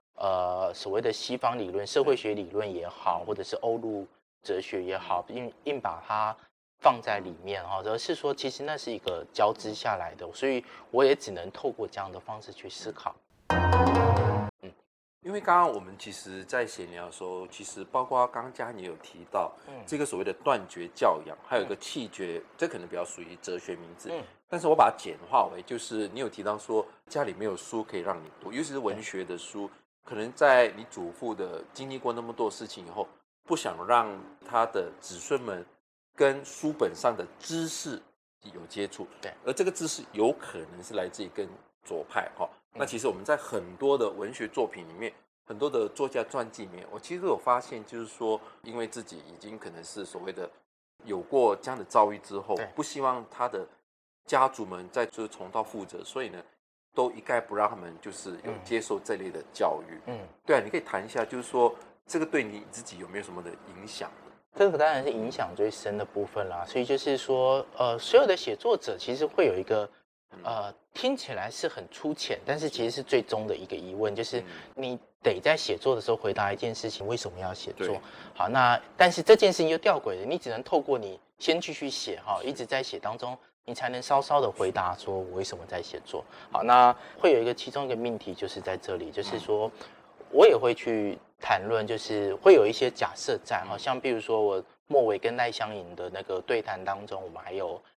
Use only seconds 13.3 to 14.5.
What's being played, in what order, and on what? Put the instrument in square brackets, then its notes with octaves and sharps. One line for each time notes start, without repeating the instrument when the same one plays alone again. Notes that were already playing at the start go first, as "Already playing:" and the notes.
[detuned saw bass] F2 [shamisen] D#4
[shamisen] B3
[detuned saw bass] F#2
[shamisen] G#3
A#3
[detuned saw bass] A#2
G#2
[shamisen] B3